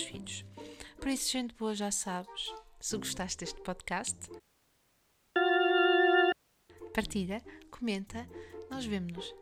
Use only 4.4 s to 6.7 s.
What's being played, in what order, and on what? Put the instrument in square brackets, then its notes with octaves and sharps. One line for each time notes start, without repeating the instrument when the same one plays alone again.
[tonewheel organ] F4 F#4 F6 A6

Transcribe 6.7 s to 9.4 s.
partilha, comenta. Nós vemos-nos